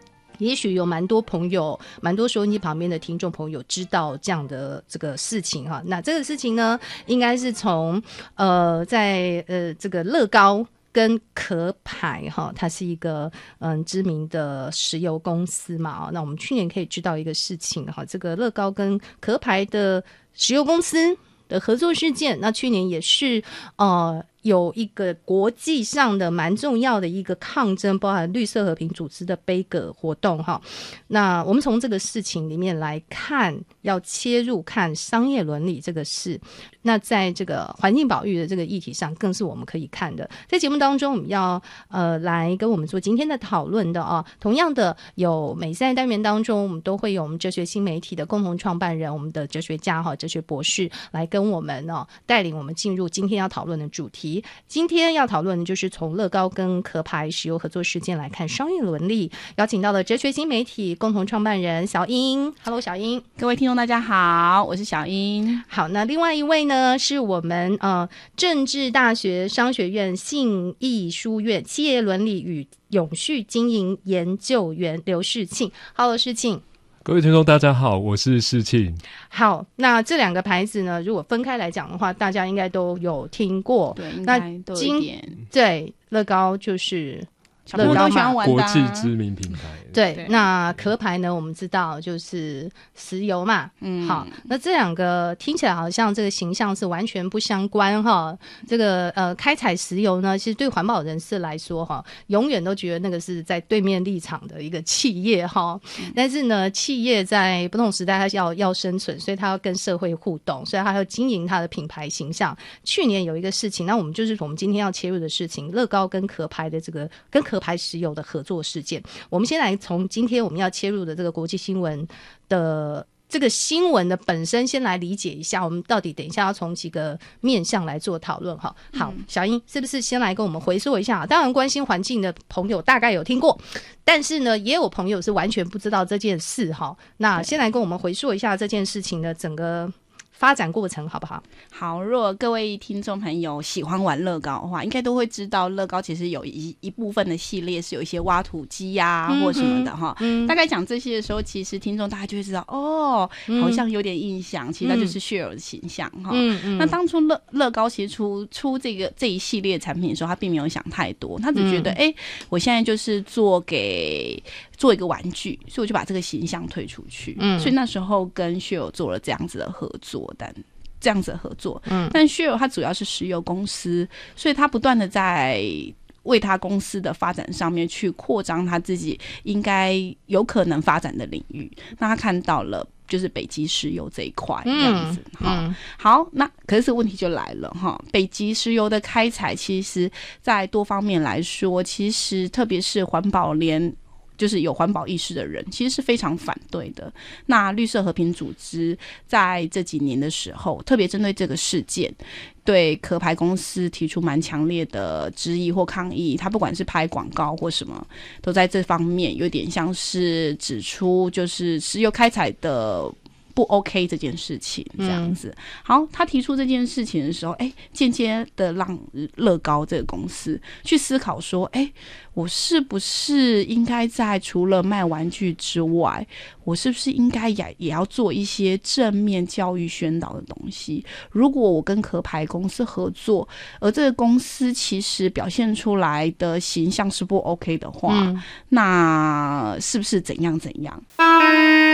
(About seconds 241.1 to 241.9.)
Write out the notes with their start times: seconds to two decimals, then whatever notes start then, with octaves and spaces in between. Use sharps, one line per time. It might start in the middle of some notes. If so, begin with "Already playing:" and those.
241.19 E4
241.40 D#4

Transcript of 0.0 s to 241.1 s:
也许有蛮多朋友，蛮多收音机旁边的听众朋友知道这样的这个事情哈。那这个事情呢，应该是从呃，在呃这个乐高跟壳牌哈，它是一个嗯、知名的石油公司嘛啊。那我们去年可以知道一个事情哈，这个乐高跟壳牌的石油公司的合作事件，那去年也是呃。有一个国际上的蛮重要的一个抗争，包含绿色和平组织的杯葛活动哈。那我们从这个事情里面来看，要切入看商业伦理这个事。那在这个环境保育的这个议题上，更是我们可以看的。在节目当中，我们要呃来跟我们做今天的讨论的啊。同样的，有每三单元当中，我们都会有我们哲学新媒体的共同创办人，我们的哲学家哈，哲学博士来跟我们呢带领我们进入今天要讨论的主题。今天要讨论的就是从乐高跟壳牌石油合作事件来看商业伦理，邀请到了哲学新媒体共同创办人小英。Hello，小英，各位听众大家好，我是小英。好，那另外一位呢是我们呃政治大学商学院信义书院企业伦理与永续经营研究员刘世庆。Hello，世庆。各位听众，大家好，我是世庆。好，那这两个牌子呢，如果分开来讲的话，大家应该都有听过。对，应该都有一点。对，乐高就是。乐高嘛，国际知名品牌。对，对那壳牌呢？我们知道就是石油嘛。嗯，好，那这两个听起来好像这个形象是完全不相关哈。这个呃，开采石油呢，其实对环保人士来说哈，永远都觉得那个是在对面立场的一个企业哈。但是呢，企业在不同时代，它要要生存，所以它要跟社会互动，所以它要经营它的品牌形象。去年有一个事情，那我们就是我们今天要切入的事情，乐高跟壳牌的这个跟壳牌石油的合作事件，我们先来从今天我们要切入的这个国际新闻的这个新闻的本身，先来理解一下，我们到底等一下要从几个面向来做讨论哈。好，小英是不是先来跟我们回溯一下？当然，关心环境的朋友大概有听过，但是呢，也有朋友是完全不知道这件事哈。那先来跟我们回溯一下这件事情的整个。发展过程好不好？好，如果各位听众朋友喜欢玩乐高的话，应该都会知道乐高其实有一一部分的系列是有一些挖土机呀、啊嗯、或什么的哈。嗯、大概讲这些的时候，其实听众大家就会知道哦，好像有点印象。嗯、其实那就是 Share 的形象哈。嗯嗯。那当初乐乐高其实出出这个这一系列产品的时候，他并没有想太多，他只觉得哎、嗯，我现在就是做给做一个玩具，所以我就把这个形象推出去。嗯。所以那时候跟 Share 做了这样子的合作。但 这样子的合作，嗯，但 Shell 它主要是石油公司，所以它不断的在 为他公司的发展上面去扩张他自己应该有可能发展的领域。那他看到了就是北极石油这一块这样子，哈、嗯嗯，好，那可是问题就来了哈，北极石油的开采，其实在多方面来说，其实特别是环保联。就是有环保意识的人，其实是非常反对的。那绿色和平组织在这几年的时候，特别针对这个事件，对壳牌公司提出蛮强烈的质疑或抗议。他不管是拍广告或什么，都在这方面有点像是指出，就是石油开采的 不 OK 这件事情，这样子。嗯、好，他提出这件事情的时候，哎，间接的让乐高这个公司去思考说，哎，我是不是应该在除了卖玩具之外，我是不是应该也也要做一些正面教育宣导的东西？如果我跟壳牌公司合作，而这个公司其实表现出来的形象是不 OK 的话，嗯、那是不是怎样怎样？